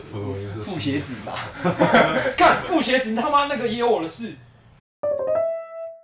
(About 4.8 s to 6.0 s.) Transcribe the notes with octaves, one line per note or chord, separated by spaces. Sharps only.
D5
C#5
C5
D#5
E5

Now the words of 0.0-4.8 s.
副鞋子吧，看副鞋子，他妈那个也有我的事。